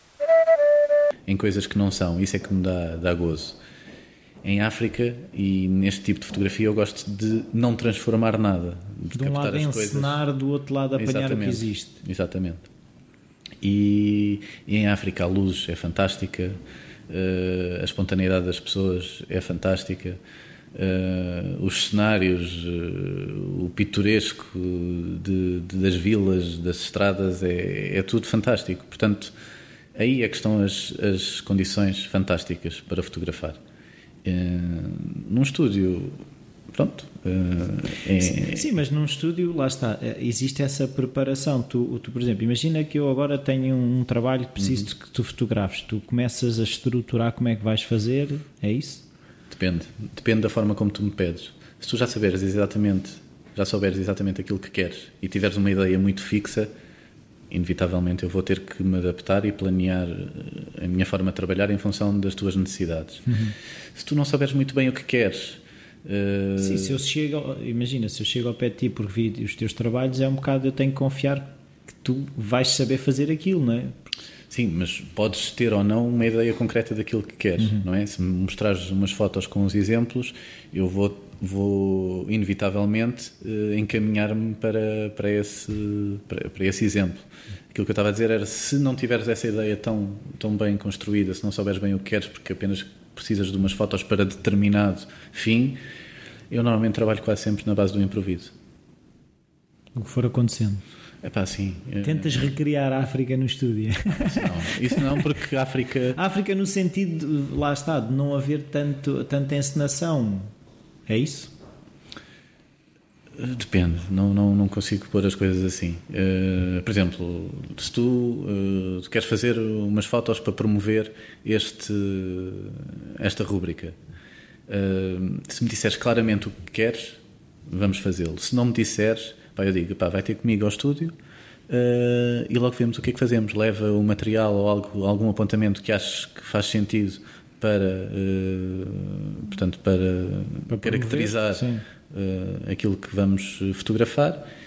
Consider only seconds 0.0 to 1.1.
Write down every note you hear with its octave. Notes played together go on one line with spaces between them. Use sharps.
D5
E5
E5
D5
D5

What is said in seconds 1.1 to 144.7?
em coisas que não são. Isso é que me dá, dá gozo em África e neste tipo de fotografia eu gosto de não transformar nada. De, de um lado encenar, coisas. do outro lado apanhar Exatamente. o que existe. Exatamente. E, e, em África a luz é fantástica, uh, a espontaneidade das pessoas é fantástica, uh, os cenários, uh, o pitoresco de, de, das vilas, das estradas, é, é tudo fantástico. Portanto, aí é que estão as, as condições fantásticas para fotografar. Uh, num estúdio, pronto. Uh, é... sim, sim, mas num estúdio, lá está, eh, existe essa preparação. Tu, tu por exemplo, imagina que eu agora tenho um, trabalho que preciso uhum. que tu fotografes. Tu começas a estruturar como é que vais fazer, é isso? Depende. Depende da forma como tu me pedes. Se tu já saberes exatamente, já souberes exatamente aquilo que queres e tiveres uma ideia muito fixa, inevitavelmente eu vou ter que me adaptar e planear eh, a minha forma de trabalhar em função das tuas necessidades. Uhum. Se tu não souberes muito bem o que queres. Uh... Sim, se eu chego, imagina, se eu chego ao pé de ti porque vi os teus trabalhos, é um bocado eu tenho que confiar que tu vais saber fazer aquilo, não é? Sim, mas podes ter ou não uma ideia concreta daquilo que queres, uhum. não é? Se me mostrares umas fotos com os exemplos, eu vou vou inevitavelmente uh, encaminhar-me para, para, esse, para, para, esse exemplo. Aquilo que eu estava a dizer era: se não tiveres essa ideia tão, tão bem construída, se não souberes bem o que queres, porque apenas precisas de umas fotos para determinado fim, eu normalmente trabalho quase sempre na base do improviso. O que for acontecendo. É pá, sim. Eh, Tentas recriar a África no estúdio. Isso não, isso não porque a África. A África, no sentido, lá está, de não haver tanto, tanta encenação. É isso? Depende, não, não, não consigo pôr as coisas assim. Uh, por exemplo, se tu, uh, queres fazer umas fotos para promover este, esta rúbrica, uh, se me disseres claramente o que queres, vamos fazê-lo. Se não me disseres, pá, eu digo, pá, vai ter comigo ao estúdio e logo vemos o que é que fazemos. Leva o material ou algo, algum apontamento que aches que faz sentido para, portanto, para, para caracterizar uh, aquilo que vamos fotografar.